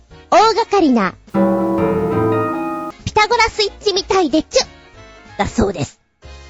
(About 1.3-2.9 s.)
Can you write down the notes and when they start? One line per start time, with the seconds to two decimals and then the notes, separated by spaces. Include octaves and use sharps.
1.34 B1 G3 A#3 E4 B4 C#5
1.60 E4
1.78 E1 F2 A4 A#5 D7
2.10 A2 C4 D#4 E4
2.32 D#5 A#5 F6 A#6
2.51 D#5 G#5 A#5